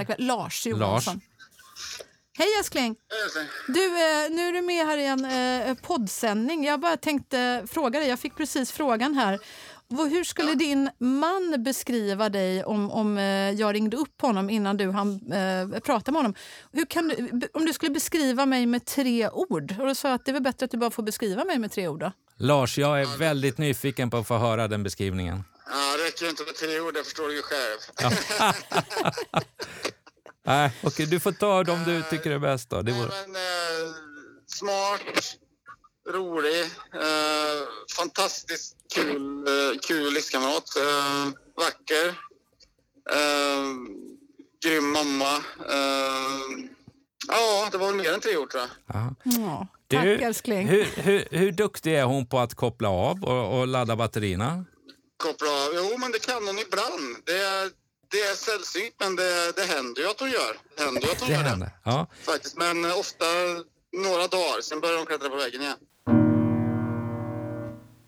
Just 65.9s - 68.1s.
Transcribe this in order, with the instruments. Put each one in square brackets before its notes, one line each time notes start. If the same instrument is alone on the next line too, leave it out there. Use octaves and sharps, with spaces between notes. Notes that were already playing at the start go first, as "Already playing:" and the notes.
[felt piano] G#1 A#2 D#3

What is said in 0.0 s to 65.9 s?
kväll. Lars Johansson. Lars. Hej älskling! Du, nu är du med här i en poddsändning. Jag bara tänkte fråga dig, jag fick precis frågan här. Hur skulle din man beskriva dig om, om eh, jag ringde upp honom innan du hann eh, prata med honom? Hur kan du, om du skulle beskriva mig med tre ord? Och då sa jag att det är väl bättre att du bara får beskriva mig med tre ord då. Lars, jag är väldigt nyfiken på att få höra den beskrivningen. Ja, det räcker inte med tre ord, det förstår du ju själv. Nej, okej, du får ta de du tycker är bäst då. Det Nej, vore... men, eh, smart, rolig, eh, fantastiskt kul, eh, kul livskamrat, eh, vacker, eh, grym mamma. Eh, ja, det var väl mer än tre ord tror jag. Ja. Ja, tack Du, älskling. hur, hur, hur duktig är hon på att koppla av och, och ladda batterierna? Koppla av. Jo, men det kan hon ibland. Det är, det är sällsynt, men det, det händer ju att hon gör. Det händer ju att hon Det gör händer. det. Ja, Faktiskt, men ofta några dagar, sen börjar de klättra på väggen igen.